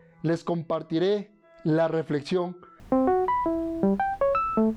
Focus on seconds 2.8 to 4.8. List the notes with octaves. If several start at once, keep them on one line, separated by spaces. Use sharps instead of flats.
C4
F#4
B5
E4
G3
G5
C#5
E6
A3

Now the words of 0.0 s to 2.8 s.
les compartiré la reflexión,